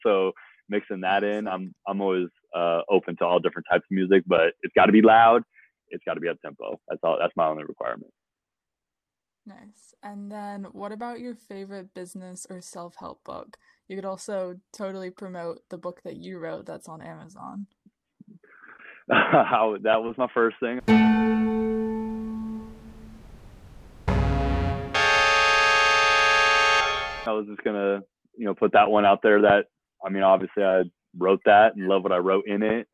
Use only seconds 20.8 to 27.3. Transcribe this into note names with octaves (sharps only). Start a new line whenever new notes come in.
A3 A4 F#5
B1 G2 C#3
F2
G#4 A4 C#5 D#5 F5 G5